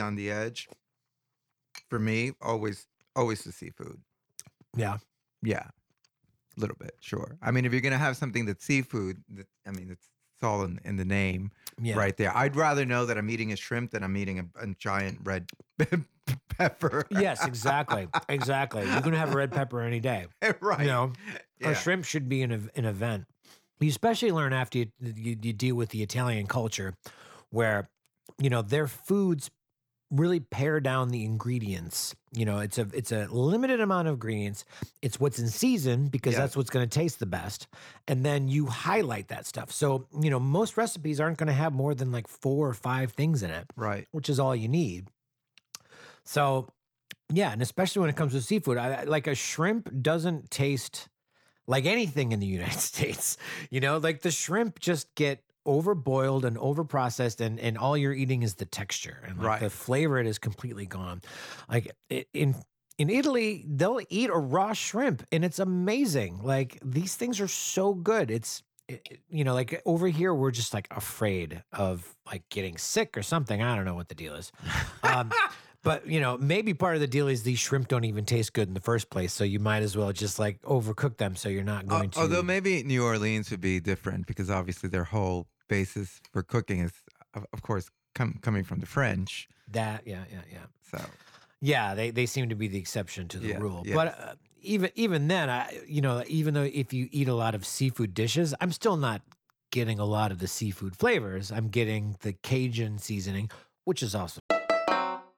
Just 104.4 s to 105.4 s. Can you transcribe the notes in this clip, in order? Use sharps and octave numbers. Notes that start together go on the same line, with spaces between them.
E5
E5
F#3 C4